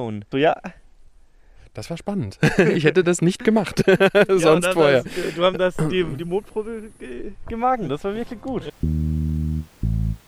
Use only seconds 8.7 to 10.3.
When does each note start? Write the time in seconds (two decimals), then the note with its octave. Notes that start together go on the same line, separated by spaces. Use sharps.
8.83 D#2
9.83 A1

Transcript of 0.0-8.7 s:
und so, ja. Das war spannend. Ich hätte das nicht gemacht. Sonst ja, das, vorher. Das, du hast das, die, die Mutprobe ge- gemacht. Das war wirklich gut.